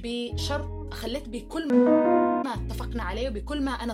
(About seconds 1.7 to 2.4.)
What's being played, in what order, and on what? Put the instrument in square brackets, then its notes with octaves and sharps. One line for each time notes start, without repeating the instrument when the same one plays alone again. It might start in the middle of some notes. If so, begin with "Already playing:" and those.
Already playing: [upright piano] B3
D#4
F4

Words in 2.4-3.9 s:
ما اتفقنا عليه وبكل ما أنا